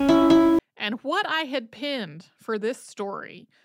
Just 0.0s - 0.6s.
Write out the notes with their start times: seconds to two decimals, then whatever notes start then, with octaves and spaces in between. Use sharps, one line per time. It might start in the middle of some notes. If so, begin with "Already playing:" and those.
Already playing: C#4
0.09 E4
0.30 E4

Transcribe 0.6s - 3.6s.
And what I had pinned for this story